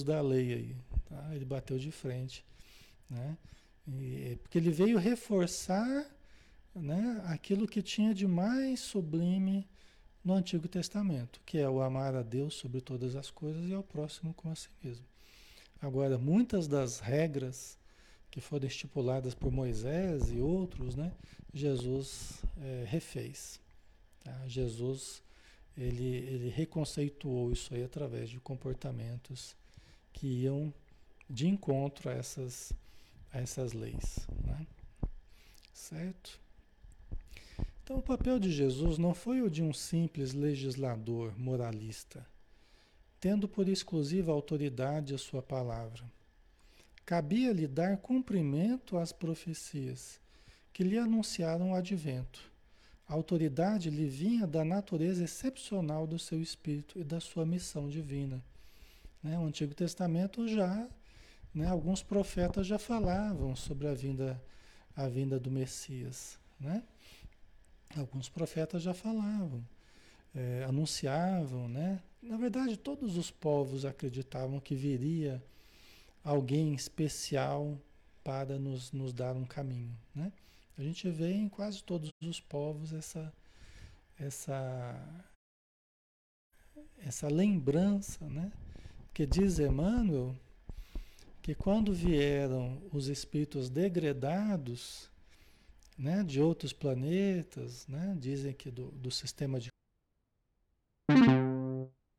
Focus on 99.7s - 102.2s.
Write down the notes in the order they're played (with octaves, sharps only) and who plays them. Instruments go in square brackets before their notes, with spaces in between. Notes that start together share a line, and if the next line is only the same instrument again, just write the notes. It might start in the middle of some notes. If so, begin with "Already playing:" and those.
[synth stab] D3
C4
A#3
C3